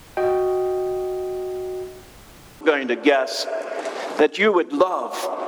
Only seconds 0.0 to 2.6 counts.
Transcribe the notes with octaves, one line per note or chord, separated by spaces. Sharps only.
F#4 D#5 G5